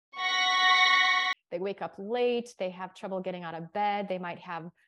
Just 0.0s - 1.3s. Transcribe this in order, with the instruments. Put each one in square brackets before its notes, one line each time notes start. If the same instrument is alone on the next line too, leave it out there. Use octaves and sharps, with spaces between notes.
[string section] F#5 C#6 A#6 B6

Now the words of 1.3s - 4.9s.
They wake up late. They have trouble getting out of bed. They might have